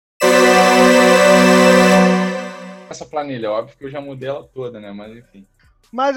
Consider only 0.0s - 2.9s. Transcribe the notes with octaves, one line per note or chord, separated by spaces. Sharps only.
F#3 B3 C5 D5 B6 E7